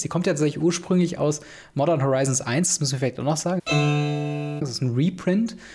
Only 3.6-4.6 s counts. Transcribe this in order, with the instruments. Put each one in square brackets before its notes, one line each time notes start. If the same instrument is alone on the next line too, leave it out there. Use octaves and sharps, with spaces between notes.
[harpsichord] D3 C5 E5